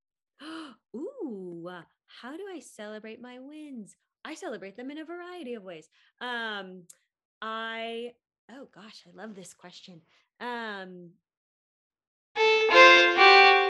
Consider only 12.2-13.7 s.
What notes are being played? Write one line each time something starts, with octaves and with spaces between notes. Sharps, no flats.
A4
F4 C5
F#4 G4